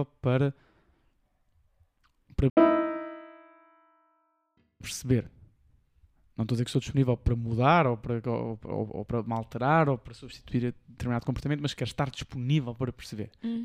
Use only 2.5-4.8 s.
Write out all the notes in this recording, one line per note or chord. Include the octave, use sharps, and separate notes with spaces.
D#4 E4